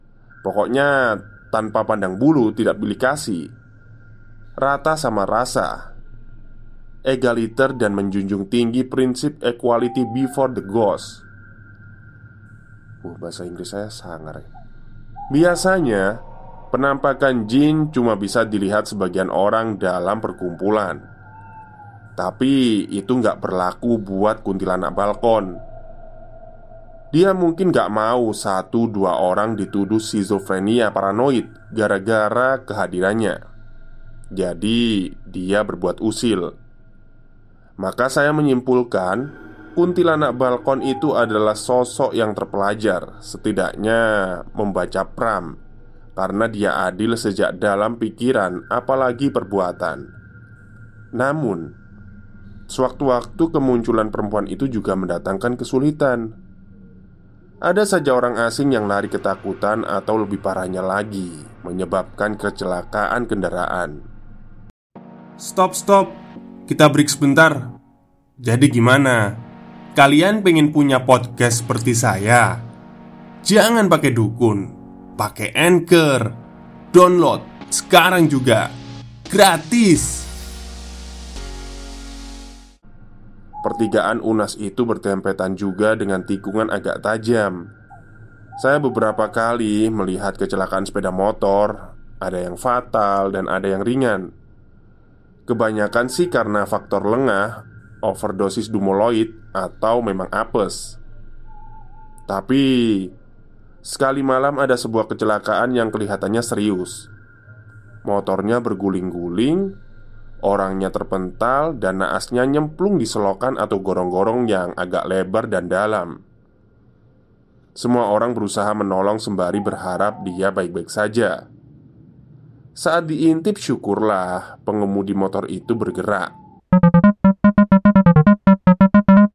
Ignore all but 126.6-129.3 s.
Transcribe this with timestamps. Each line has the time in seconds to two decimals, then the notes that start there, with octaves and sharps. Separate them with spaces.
126.73 F#3
126.83 F3
126.94 F3
127.04 G#3
127.24 G3
127.44 G#3
127.58 G#3
127.72 G3
127.85 G#3
127.96 G3
128.06 F3
128.16 D#3
128.27 G#3
128.47 G3
128.67 F#3
128.81 G3
128.94 G#3
129.08 G3
129.17 G#3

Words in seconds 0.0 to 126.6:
Pokoknya tanpa pandang bulu tidak pilih kasih Rata sama rasa Egaliter dan menjunjung tinggi prinsip equality before the ghost Uh, bahasa Inggris saya sangar ya Biasanya Penampakan jin cuma bisa dilihat sebagian orang dalam perkumpulan. Tapi itu nggak berlaku buat kuntilanak balkon. Dia mungkin nggak mau satu dua orang dituduh schizofrenia paranoid gara-gara kehadirannya Jadi dia berbuat usil Maka saya menyimpulkan Kuntilanak balkon itu adalah sosok yang terpelajar Setidaknya membaca pram karena dia adil sejak dalam pikiran, apalagi perbuatan. Namun, sewaktu-waktu kemunculan perempuan itu juga mendatangkan kesulitan. Ada saja orang asing yang lari ketakutan, atau lebih parahnya lagi, menyebabkan kecelakaan kendaraan. Stop, stop, kita break sebentar. Jadi, gimana? Kalian pengen punya podcast seperti saya? Jangan pakai dukun pakai Anchor. Download sekarang juga. Gratis. Pertigaan Unas itu bertempetan juga dengan tikungan agak tajam. Saya beberapa kali melihat kecelakaan sepeda motor, ada yang fatal dan ada yang ringan. Kebanyakan sih karena faktor lengah, overdosis dumoloid, atau memang apes. Tapi Sekali malam ada sebuah kecelakaan yang kelihatannya serius. Motornya berguling-guling Orangnya terpental dan naasnya nyemplung di selokan atau gorong-gorong yang agak lebar dan dalam. Semua orang berusaha menolong sembari berharap dia baik-baik saja Saat diintip syukurlah pengemudi motor itu bergerak